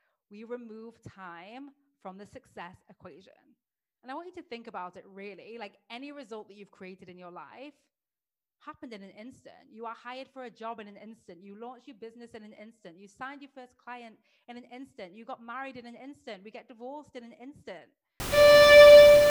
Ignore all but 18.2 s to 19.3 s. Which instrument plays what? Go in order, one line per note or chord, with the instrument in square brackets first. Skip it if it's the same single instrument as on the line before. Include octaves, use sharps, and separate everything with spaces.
[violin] D5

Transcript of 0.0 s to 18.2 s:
we remove time from the success equation. And I want you to think about it really like any result that you've created in your life happened in an instant. You are hired for a job in an instant. You launch your business in an instant. You signed your first client in an instant. You got married in an instant. We get divorced in an instant.